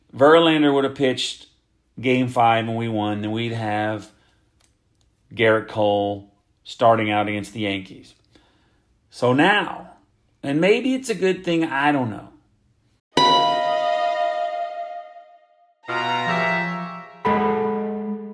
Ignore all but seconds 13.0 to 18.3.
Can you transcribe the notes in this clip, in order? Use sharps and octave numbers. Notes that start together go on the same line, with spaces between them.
D#5 F5 B5
B2 F4 A#5
F3 G4 G#4 C#5 E5
G#3 G#4 A4 F#5 B5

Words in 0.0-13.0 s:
Verlander would have pitched game five and we won, then we'd have Gerrit Cole starting out against the Yankees. So now, and maybe it's a good thing, I don't know.